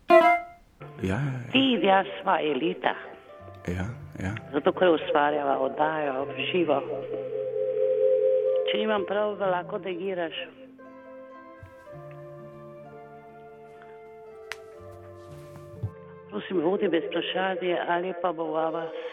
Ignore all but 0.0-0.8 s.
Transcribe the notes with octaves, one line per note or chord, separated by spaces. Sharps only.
F4 E5
E4 F5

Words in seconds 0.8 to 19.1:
Ja, ti in jaz sva elita, ja, ja. zato ker ustvarjava oddajo v živo. Če nimam prav, ga lahko degiraš. Prosim, vodi bez vprašanja, ali pa bova